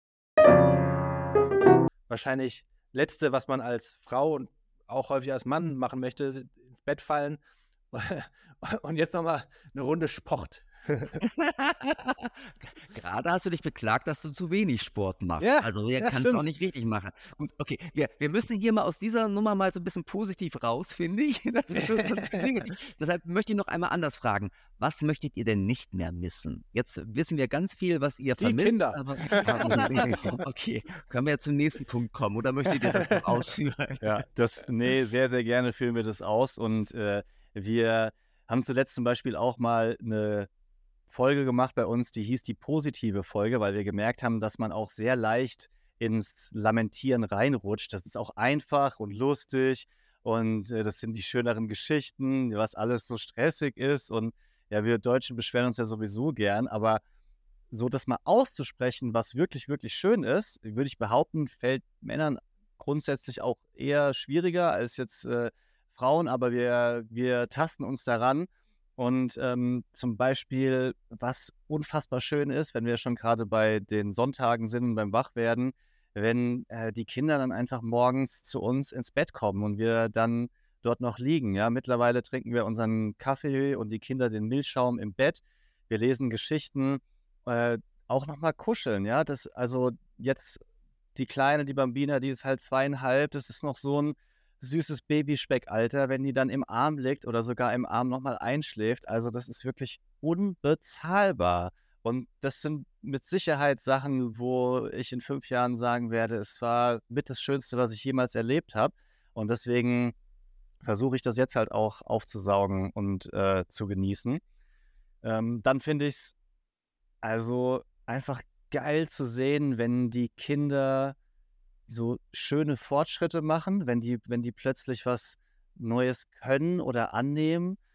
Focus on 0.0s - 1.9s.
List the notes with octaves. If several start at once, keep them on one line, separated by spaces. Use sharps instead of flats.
D#5
F2 C#3 F#3 D5
G#4
G4
G4
C3 E3 F#4